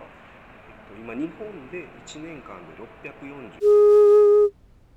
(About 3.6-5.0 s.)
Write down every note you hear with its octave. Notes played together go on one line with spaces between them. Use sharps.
G#4